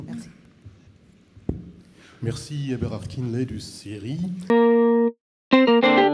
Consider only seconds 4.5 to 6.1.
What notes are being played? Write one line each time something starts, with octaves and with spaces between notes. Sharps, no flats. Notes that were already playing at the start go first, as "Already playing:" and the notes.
Already playing: A#3 A#4
C4 C5
A#3 A#4
D3 A#3 C4 D4 C5
G4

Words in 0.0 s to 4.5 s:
Merci. Merci Eberhard Kinley du CERI.